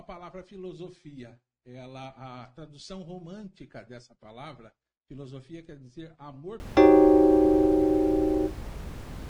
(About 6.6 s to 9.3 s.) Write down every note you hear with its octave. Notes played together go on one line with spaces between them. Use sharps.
D#4 F#4 G4 C5 C#5 G5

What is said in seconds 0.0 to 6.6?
palavra filosofia. Ela, a tradução romântica dessa palavra, filosofia quer dizer amor